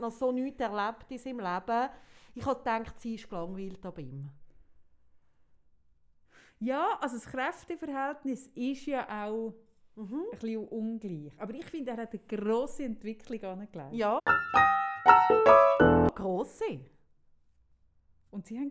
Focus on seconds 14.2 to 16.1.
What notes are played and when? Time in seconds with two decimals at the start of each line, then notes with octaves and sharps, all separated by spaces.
14.27 E6 F6 A6
14.54 G5 D#6 A#6
15.06 F#5 A5 A#5 E6
15.30 A4
15.46 C#5 E5 B5 D6 D#6
15.80 E1 D4 A4 F#6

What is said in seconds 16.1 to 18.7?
grosse. Und sie haben